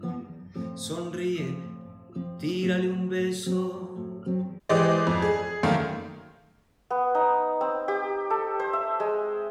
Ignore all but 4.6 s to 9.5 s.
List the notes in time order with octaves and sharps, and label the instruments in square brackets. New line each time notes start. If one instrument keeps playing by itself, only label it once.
[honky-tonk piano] E3 G#3 G4 C5 D5 D#5
F2
G#4
F#2 D#3 A3 A#3
[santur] B3
D#4
C4
G4
A4
C5
E5
G#3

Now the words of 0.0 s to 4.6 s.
Sonríe, tírale un beso,